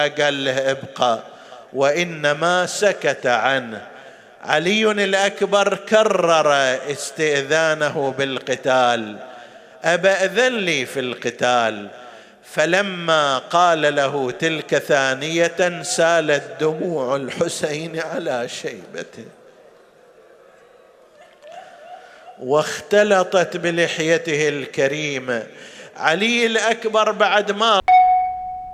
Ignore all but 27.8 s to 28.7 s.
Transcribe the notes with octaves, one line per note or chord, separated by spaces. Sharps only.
F#5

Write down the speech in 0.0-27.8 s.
قال له ابقى وإنما سكت عنه. علي الأكبر كرر استئذانه بالقتال. ابا اذن لي في القتال. فلما قال له تلك ثانية سالت دموع الحسين على شيبته. واختلطت بلحيته الكريمه علي الأكبر بعد ما